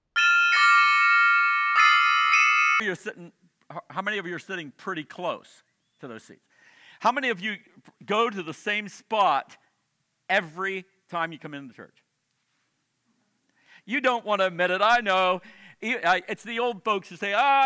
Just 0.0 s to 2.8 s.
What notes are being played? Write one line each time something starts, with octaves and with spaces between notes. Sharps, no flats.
F6 A6 D#7 E7
D6 F6 A6 A#6 C#7
D#6 E6 A6 C7 D#7
C#7 D#7 E7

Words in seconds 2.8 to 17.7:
you sitting? How many of you are sitting pretty close to those seats? How many of you go to the same spot every time you come into the church? You don't want to admit it. I know. It's the old folks who say, ah,